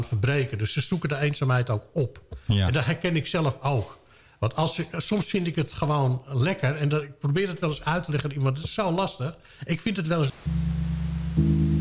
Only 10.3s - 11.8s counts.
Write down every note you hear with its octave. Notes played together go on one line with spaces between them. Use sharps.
C#2 C#3 E3
D#2 D#3 G#3 C#4 E4